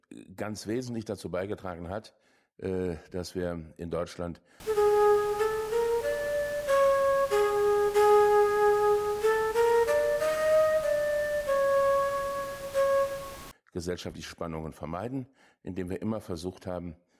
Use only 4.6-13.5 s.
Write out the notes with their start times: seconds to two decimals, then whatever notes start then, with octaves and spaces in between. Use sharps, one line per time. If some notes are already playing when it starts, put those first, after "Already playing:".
4.67 A4
4.75 G#4
5.39 A4
5.71 A#4
6.03 D5
6.67 C#5
7.31 G#4
7.94 G#4
9.22 A4
9.54 A#4
9.87 D5
10.19 D#5
10.83 D5
11.46 C#5
12.74 C#5